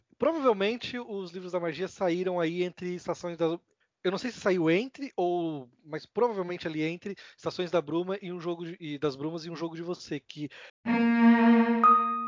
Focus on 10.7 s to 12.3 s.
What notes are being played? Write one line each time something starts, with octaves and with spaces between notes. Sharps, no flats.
A#3
D#6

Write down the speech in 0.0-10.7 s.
provavelmente os livros da magia saíram aí entre estações da. Eu não sei se saiu entre ou, mas provavelmente ali entre estações da Bruma e um jogo de, e das Brumas e um jogo de você que,